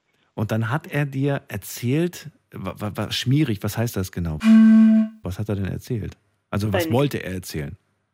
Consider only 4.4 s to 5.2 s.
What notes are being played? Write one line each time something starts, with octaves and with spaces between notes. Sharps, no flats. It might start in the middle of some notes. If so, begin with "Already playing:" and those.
A3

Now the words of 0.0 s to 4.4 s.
Und dann hat er dir erzählt, was schmierig, was heißt das genau?